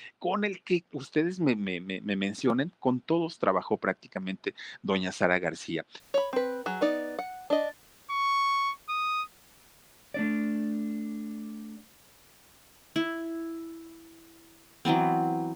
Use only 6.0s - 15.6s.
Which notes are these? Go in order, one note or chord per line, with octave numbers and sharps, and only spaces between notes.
C#5 B5
C4 B4
F#3 G#4
B3 D#4 D5
F#5
D4 D#5
C#6
D#6
A3 D4 D5
E4
E3 F#3 B3 C4